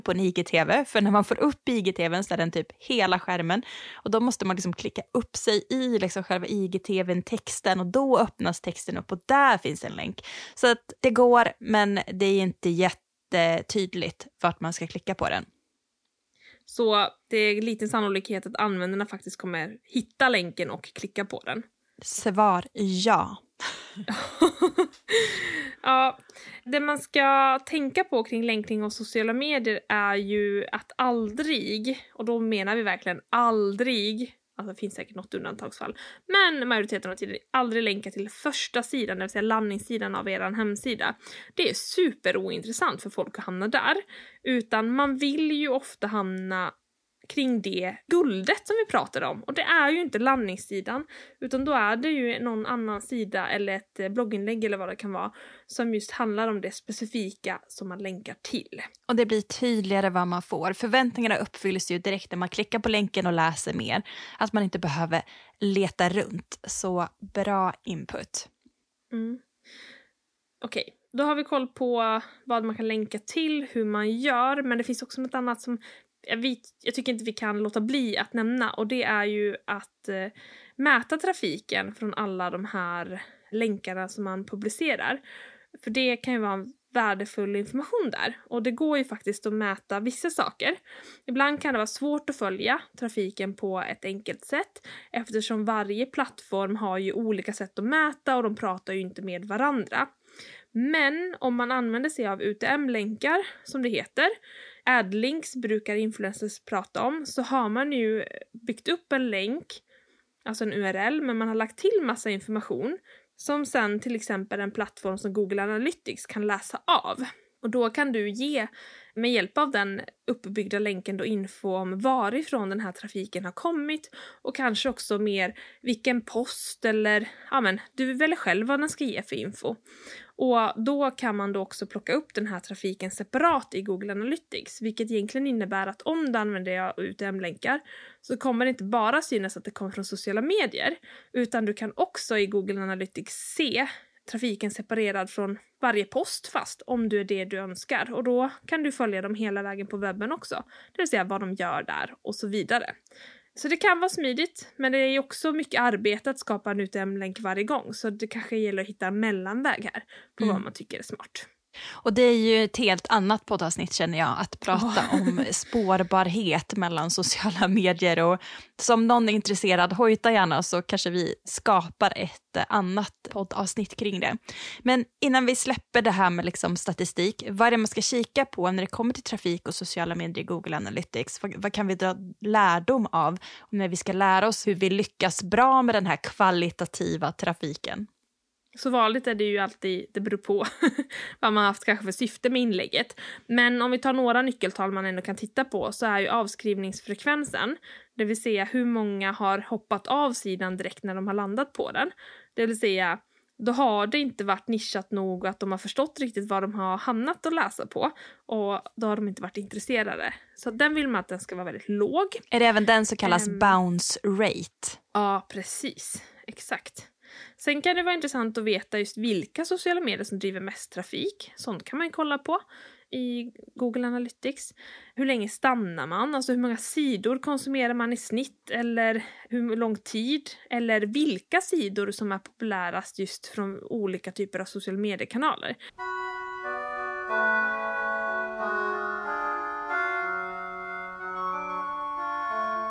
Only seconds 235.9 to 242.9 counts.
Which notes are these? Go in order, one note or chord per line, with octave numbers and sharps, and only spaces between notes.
F#4 B5
F#4
B3 D5
F#4
A3 B4
C#4
A3
F#4
G#3 F#4
F4
D4 G#4
F4
F#4 F5
F#3
F#4
F#3
F#3 F#5
C#6
D4 D6
C#6
D4
F4
A3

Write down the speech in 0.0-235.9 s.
på en IGTV. För när man får upp IGTVn så är den typ hela skärmen. Och då måste man liksom klicka upp sig i liksom själva IGTVn, texten och då öppnas texten upp och där finns en länk. Så att det går, men det är inte jätte jättetydligt vart man ska klicka på den. Så det är liten sannolikhet att användarna faktiskt kommer hitta länken och klicka på den. Svar ja. ja, det man ska tänka på kring länkning och sociala medier är ju att aldrig, och då menar vi verkligen aldrig, Alltså det finns säkert något undantagsfall. Men majoriteten av tiden aldrig länka till första sidan, det vill säga landningssidan av er hemsida. Det är superointressant för folk att hamna där. Utan man vill ju ofta hamna kring det guldet som vi pratade om. Och det är ju inte landningssidan, utan då är det ju någon annan sida eller ett eh, blogginlägg eller vad det kan vara som just handlar om det specifika som man länkar till. Och det blir tydligare vad man får. Förväntningarna uppfylls ju direkt när man klickar på länken och läser mer. Att man inte behöver leta runt. Så bra input. Mm. Okej, okay. Då har vi koll på vad man kan länka till, hur man gör, men det finns också något annat som jag, jag tycker inte vi kan låta bli att nämna och det är ju att eh, mäta trafiken från alla de här länkarna som man publicerar. För det kan ju vara värdefull information där. Och det går ju faktiskt att mäta vissa saker. Ibland kan det vara svårt att följa trafiken på ett enkelt sätt eftersom varje plattform har ju olika sätt att mäta och de pratar ju inte med varandra. Men om man använder sig av UTM-länkar, som det heter, adlinks brukar influencers prata om, så har man ju byggt upp en länk, alltså en URL, men man har lagt till massa information som sen till exempel en plattform som Google Analytics kan läsa av. Och då kan du ge, med hjälp av den uppbyggda länken, då info om varifrån den här trafiken har kommit och kanske också mer vilken post eller, ja men, du väljer själv vad den ska ge för info. Och då kan man då också plocka upp den här trafiken separat i Google Analytics, vilket egentligen innebär att om du använder UTM-länkar så kommer det inte bara synas att det kommer från sociala medier, utan du kan också i Google Analytics se trafiken separerad från varje post fast om du är det du önskar. Och då kan du följa dem hela vägen på webben också. Det vill säga vad de gör där och så vidare. Så det kan vara smidigt, men det är också mycket arbete att skapa en UTM-länk varje gång. Så det kanske gäller att hitta en mellanväg här på mm. vad man tycker är smart. Och det är ju ett helt annat poddavsnitt känner jag, att prata oh. om spårbarhet mellan sociala medier. Och som någon är intresserad, hojta gärna så kanske vi skapar ett annat poddavsnitt kring det. Men innan vi släpper det här med liksom statistik, vad är det man ska kika på när det kommer till trafik och sociala medier i Google Analytics? Vad, vad kan vi dra lärdom av när vi ska lära oss hur vi lyckas bra med den här kvalitativa trafiken? Så vanligt är det ju alltid, det beror på vad man haft kanske för syfte med inlägget. Men om vi tar några nyckeltal man ändå kan titta på så är ju avskrivningsfrekvensen, det vill säga hur många har hoppat av sidan direkt när de har landat på den. Det vill säga, då har det inte varit nischat nog att de har förstått riktigt vad de har hamnat att läsa på. Och då har de inte varit intresserade. Så den vill man att den ska vara väldigt låg. Är det även den som kallas um, bounce rate? Ja, precis. Exakt. Sen kan det vara intressant att veta just vilka sociala medier som driver mest trafik. Sånt kan man kolla på i Google Analytics. Hur länge stannar man? Alltså hur många sidor konsumerar man i snitt? Eller hur lång tid? Eller vilka sidor som är populärast just från olika typer av sociala mediekanaler.